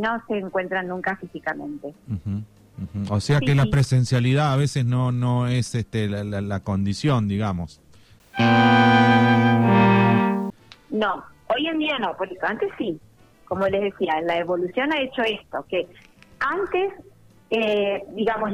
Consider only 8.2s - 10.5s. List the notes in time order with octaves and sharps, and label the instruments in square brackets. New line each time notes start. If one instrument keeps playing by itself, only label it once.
[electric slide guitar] A#2 [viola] B3 G5
[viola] G3 A#3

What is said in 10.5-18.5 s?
No, hoy en día no, porque antes sí. Como les decía, la evolución ha hecho esto, que antes eh, digamos,